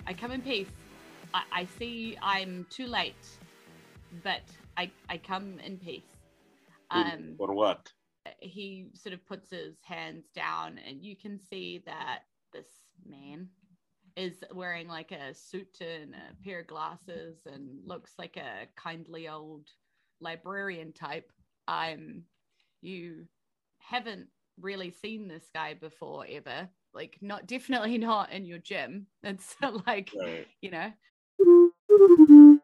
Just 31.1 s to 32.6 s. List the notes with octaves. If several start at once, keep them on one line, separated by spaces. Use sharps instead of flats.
G4
F4
G#4
G4
F4
D#4
D4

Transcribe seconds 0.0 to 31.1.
I come in peace. I, I see I'm too late, but I I come in peace. Um, or what? He sort of puts his hands down and you can see that this man is wearing like a suit and a pair of glasses and looks like a kindly old librarian type um you haven't really seen this guy before ever like not definitely not in your gym. It's like Right. you know,